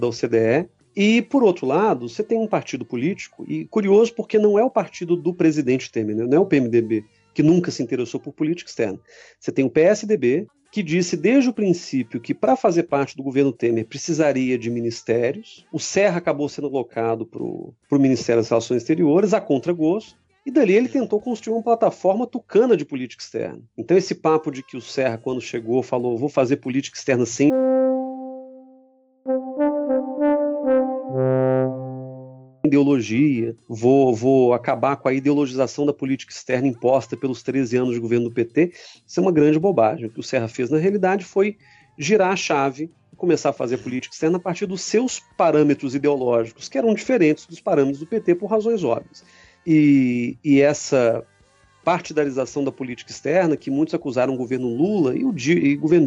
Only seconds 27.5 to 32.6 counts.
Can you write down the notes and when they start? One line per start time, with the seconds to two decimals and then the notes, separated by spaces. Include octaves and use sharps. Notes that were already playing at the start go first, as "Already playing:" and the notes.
Already playing: C4
29.27 C4
29.58 D4
29.88 C4
30.20 D4
30.65 C4
31.12 C3